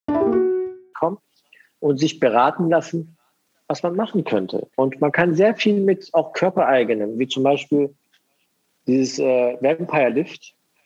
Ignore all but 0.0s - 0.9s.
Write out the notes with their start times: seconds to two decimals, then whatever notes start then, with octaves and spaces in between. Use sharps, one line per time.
0.08 D4
0.14 E4
0.20 G4
0.26 A#3
0.32 F#4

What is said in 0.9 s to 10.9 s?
kommen und sich beraten lassen, was man machen könnte. Und man kann sehr viel mit auch körpereigenem, wie zum Beispiel dieses äh, Vampire Lift,